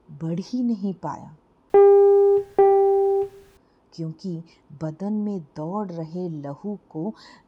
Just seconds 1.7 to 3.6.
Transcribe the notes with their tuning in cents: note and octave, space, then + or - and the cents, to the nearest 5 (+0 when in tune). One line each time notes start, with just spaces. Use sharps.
G4 +35
G4 +5